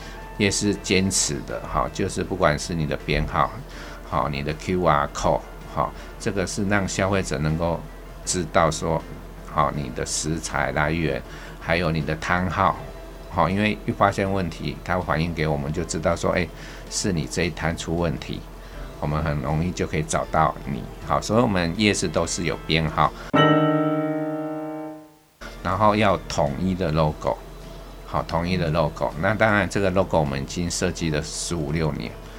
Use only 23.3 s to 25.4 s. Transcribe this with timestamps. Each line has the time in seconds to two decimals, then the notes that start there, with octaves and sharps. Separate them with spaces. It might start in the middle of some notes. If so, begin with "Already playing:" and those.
23.33 D3 D#3 E6 A#6 F#7